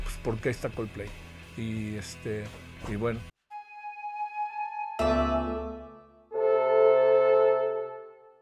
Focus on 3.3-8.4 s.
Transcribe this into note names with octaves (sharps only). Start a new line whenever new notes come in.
G#5
A5
C#2 A3 B3 F4 D5 E5
C3 A4